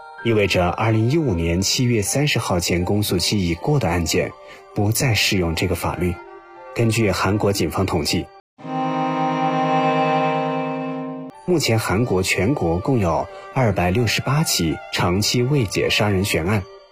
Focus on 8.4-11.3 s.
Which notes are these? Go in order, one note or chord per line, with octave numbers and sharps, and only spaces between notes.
D#3 E3 C4